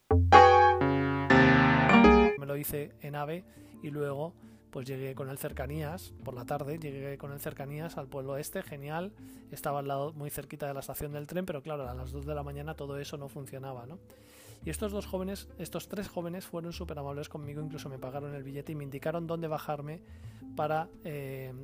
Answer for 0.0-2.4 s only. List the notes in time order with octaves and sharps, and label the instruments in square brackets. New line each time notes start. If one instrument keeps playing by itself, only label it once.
[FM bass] F2
[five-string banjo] F#4 G#4 B4 [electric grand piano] G5 G#5 C#6
[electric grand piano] C#3
D#2 C3 A6
[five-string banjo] G3 A#3 [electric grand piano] D7
[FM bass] B1 [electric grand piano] G#4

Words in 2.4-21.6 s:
me lo hice en AVE y luego pues llegué con el cercanías, por la tarde llegué con el cercanías al pueblo este, genial, estaba al lado muy cerquita de la estación del tren, pero claro, a las 2 de la mañana todo eso no funcionaba, ¿no? Y estos dos jóvenes, estos tres jóvenes fueron súper amables conmigo, incluso me pagaron el billete y me indicaron dónde bajarme para eh,